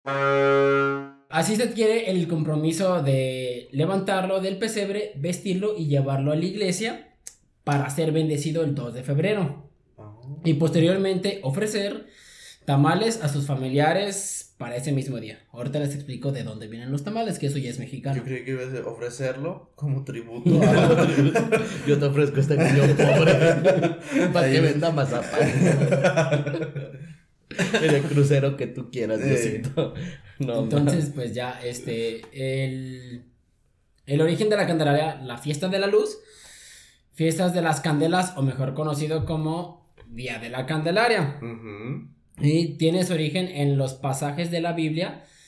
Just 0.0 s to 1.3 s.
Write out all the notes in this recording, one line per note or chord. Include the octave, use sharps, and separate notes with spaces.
C#3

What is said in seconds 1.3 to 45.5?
Así se adquiere el compromiso de levantarlo del pesebre, vestirlo y llevarlo a la iglesia para ser bendecido el 2 de febrero. Oh. Y posteriormente ofrecer tamales a sus familiares para ese mismo día. Ahorita les explico de dónde vienen los tamales, que eso ya es mexicano. Yo creí que ibas a ofrecerlo como tributo a... Yo te ofrezco este niño pobre para que venda mazapán. En el crucero que tú quieras. Diosito. No, Entonces, pues ya, este, el, el origen de la Candelaria, la fiesta de la luz, fiestas de las candelas, o mejor conocido como Día de la Candelaria. Y tiene su origen en los pasajes de la Biblia